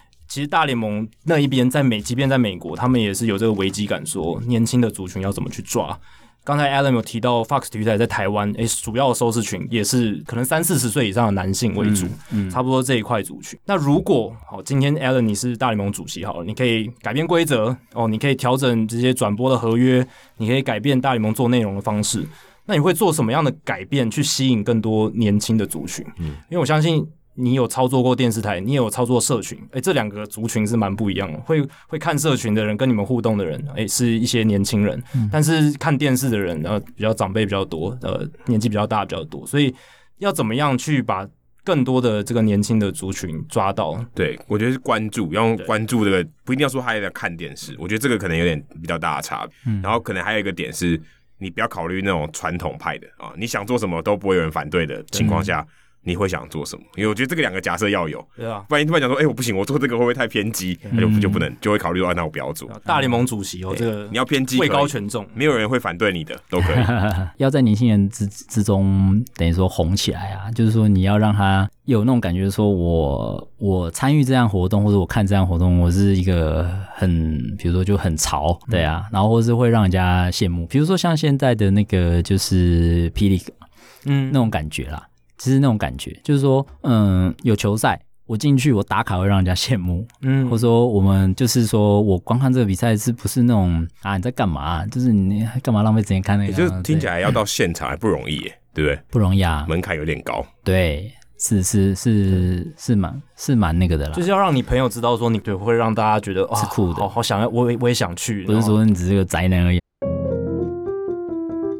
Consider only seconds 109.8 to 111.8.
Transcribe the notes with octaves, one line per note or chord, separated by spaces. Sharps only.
F2 C3 E3 G#3 C4 C#5
C5
A#4
E4
F4
G4
F4
E4
E4
G4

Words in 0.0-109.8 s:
其实大联盟那一边在美，即便在美国，他们也是有这个危机感，说年轻的族群要怎么去抓。刚才 Alan 有提到 Fox 体育台在台湾，诶、欸，主要的收视群也是可能三四十岁以上的男性为主，嗯，嗯差不多这一块族群。那如果好，今天 Alan 你是大联盟主席好了，你可以改变规则哦，你可以调整这些转播的合约，你可以改变大联盟做内容的方式。那你会做什么样的改变去吸引更多年轻的族群？嗯，因为我相信。你有操作过电视台，你也有操作社群，诶、欸，这两个族群是蛮不一样的。会会看社群的人，跟你们互动的人，诶、欸，是一些年轻人，嗯、但是看电视的人，呃，比较长辈比较多，呃，年纪比较大比较多，所以要怎么样去把更多的这个年轻的族群抓到？对，我觉得是关注，要关注这个，不一定要说他也在看电视，我觉得这个可能有点比较大的差别。嗯、然后可能还有一个点是，你不要考虑那种传统派的啊，你想做什么都不会有人反对的情况下。你会想做什么？因为我觉得这个两个假设要有，对啊，不然你突然讲说，哎、欸，我不行，我做这个会不会太偏激？那就就不能，就会考虑说，那我不要做。大联盟主席哦，这个你要偏激，位高权重，没有人会反对你的，都可以。要在年轻人之之中，等于说红起来啊，就是说你要让他有那种感觉，说我我参与这样活动，或者我看这样活动，我是一个很，比如说就很潮，对啊，然后或是会让人家羡慕，比如说像现在的那个就是霹雳，嗯，那种感觉啦。其实那种感觉，就是说，嗯，有球赛，我进去，我打卡会让人家羡慕，嗯，或者说我们就是说我观看这个比赛，是不是那种啊你在干嘛？就是你干嘛浪费时间看那个？也就是听起来要到现场还不容易耶，对不对？不容易啊，门槛有点高。对，是是是是蛮是蛮那个的啦，就是要让你朋友知道说你对，会让大家觉得是酷的，好好想要，我也我也想去，不是说你只是个宅男而已。